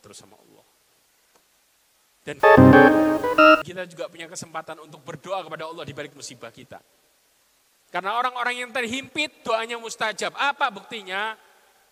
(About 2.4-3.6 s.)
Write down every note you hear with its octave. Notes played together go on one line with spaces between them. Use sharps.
G#4 A4 C#5 D#5 A5
G2 C3 C4 D#4
C4 D4 G#4 A4 C#5 G5
D#4
B4
D#4 D#5 E6 F6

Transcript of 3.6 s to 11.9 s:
kita juga punya kesempatan untuk berdoa kepada Allah di balik musibah kita. Karena orang-orang yang terhimpit doanya mustajab. Apa buktinya?